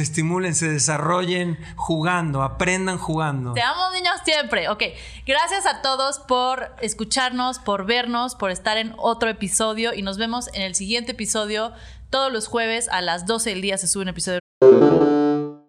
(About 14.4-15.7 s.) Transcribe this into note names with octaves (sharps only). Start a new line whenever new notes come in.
C3
A#2
D3
E2
D3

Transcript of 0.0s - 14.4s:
estimulen, se desarrollen jugando, aprendan jugando. Te amo, niños, siempre. Ok, gracias a todos por escucharnos, por vernos, por estar en otro episodio y nos vemos en el siguiente episodio. Todos los jueves a las 12 del día se sube un episodio